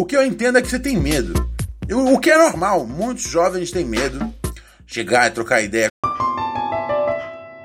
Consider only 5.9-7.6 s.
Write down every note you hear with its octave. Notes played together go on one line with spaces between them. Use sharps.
D6
C6
A5
G#5
E5
D5
E5